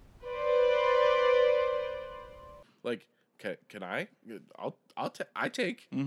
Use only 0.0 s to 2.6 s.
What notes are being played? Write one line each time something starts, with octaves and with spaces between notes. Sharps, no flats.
B4 C5 D5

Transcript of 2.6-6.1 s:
like can, can I? I'll I'll ta- I take